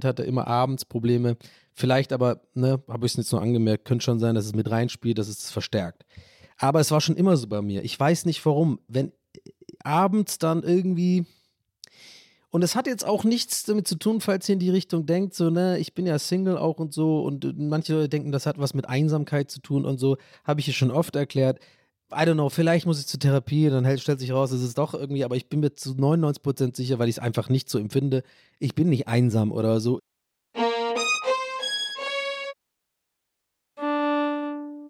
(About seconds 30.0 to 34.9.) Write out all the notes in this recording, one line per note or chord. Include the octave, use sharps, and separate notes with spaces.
A#3
D#6
C5
G#6
C#5
D4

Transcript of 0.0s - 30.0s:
hatte, immer abends Probleme. Vielleicht aber, ne, habe ich es jetzt nur angemerkt, könnte schon sein, dass es mit reinspielt, dass es verstärkt. Aber es war schon immer so bei mir. Ich weiß nicht warum. Wenn abends dann irgendwie, und es hat jetzt auch nichts damit zu tun, falls ihr in die Richtung denkt, so, ne, ich bin ja Single auch und so und manche Leute denken, das hat was mit Einsamkeit zu tun und so, habe ich ja schon oft erklärt. I don't know, vielleicht muss ich zur Therapie, dann stellt sich raus, es ist doch irgendwie, aber ich bin mir zu 99% sicher, weil ich es einfach nicht so empfinde. Ich bin nicht einsam oder so.